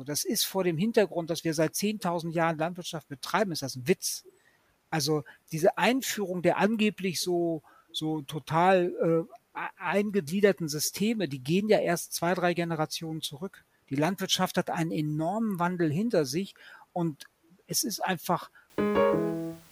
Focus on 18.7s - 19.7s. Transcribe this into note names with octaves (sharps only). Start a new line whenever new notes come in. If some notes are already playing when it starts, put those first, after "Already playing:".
G#3
G#3 A#4 C#5
E3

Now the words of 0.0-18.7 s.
Das ist vor dem Hintergrund, dass wir seit 10.000 Jahren Landwirtschaft betreiben, ist das ein Witz. Also diese Einführung der angeblich so, so total äh, eingegliederten Systeme, die gehen ja erst zwei, drei Generationen zurück. Die Landwirtschaft hat einen enormen Wandel hinter sich und es ist einfach